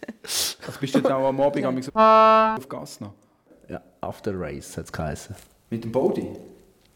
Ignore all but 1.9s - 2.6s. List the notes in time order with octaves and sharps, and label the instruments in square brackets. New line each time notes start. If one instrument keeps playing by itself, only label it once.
[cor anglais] A3